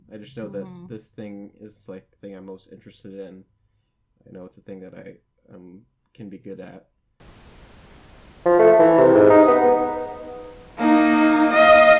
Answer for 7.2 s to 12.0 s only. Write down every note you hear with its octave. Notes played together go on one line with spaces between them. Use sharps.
F3
A3
E3
C3
G#2
D#4
B3
A#3 D#4
D#5 F5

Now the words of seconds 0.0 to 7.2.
I just know Mhm. that this thing is like the thing I'm most interested in. I know it's a thing that I um can be good at.